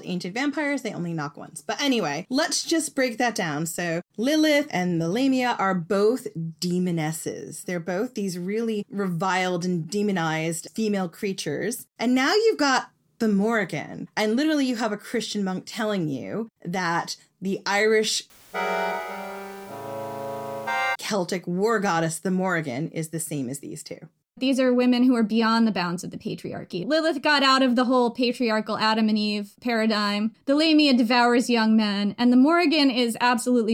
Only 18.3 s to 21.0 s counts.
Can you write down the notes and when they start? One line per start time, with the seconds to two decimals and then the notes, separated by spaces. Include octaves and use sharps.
18.54 F#3 G3 G#4 A#4 E5 F#5
19.07 G3
19.68 A2 C#3
20.67 C5 F5 G5 A#5 D6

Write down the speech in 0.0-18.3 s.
Ancient Vampires. They only knock once. But anyway, let's just break that down. So Lilith and the Lamia are both demonesses. They're both these really reviled and demonized female creatures. And now you've got the Morrigan. And literally, you have a Christian monk telling you that the Irish